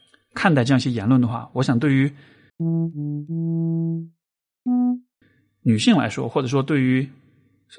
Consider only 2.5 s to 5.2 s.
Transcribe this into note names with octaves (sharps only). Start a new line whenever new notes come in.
E3
D3
E3
B3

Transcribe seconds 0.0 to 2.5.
看待这样一些言论的话，我想对于